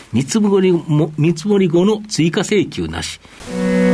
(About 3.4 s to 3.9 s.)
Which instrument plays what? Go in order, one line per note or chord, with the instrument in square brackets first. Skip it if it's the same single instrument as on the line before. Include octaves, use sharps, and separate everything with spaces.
[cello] F#3 [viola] B3